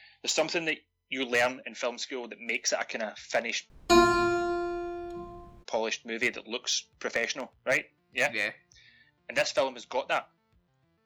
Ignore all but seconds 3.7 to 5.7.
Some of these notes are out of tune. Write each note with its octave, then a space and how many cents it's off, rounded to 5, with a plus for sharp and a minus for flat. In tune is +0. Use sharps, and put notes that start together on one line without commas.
F4 -5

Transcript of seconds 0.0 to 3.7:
there's something that you learn in film school that makes it a kind of finished,